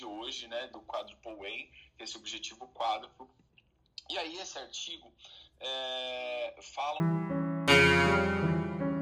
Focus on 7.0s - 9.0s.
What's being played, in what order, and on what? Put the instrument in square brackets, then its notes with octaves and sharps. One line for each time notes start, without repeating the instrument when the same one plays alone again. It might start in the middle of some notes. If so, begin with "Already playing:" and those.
Already playing: [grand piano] E3 G3
C#4
[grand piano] F2 [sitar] C#3
[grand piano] G3
E3
C#4